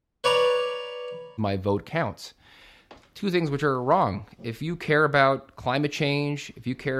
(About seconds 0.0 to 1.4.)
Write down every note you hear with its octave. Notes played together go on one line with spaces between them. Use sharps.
B4 C#5 D5 A#5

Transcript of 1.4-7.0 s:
my vote counts. Two things which are wrong. If you care about climate change, if you care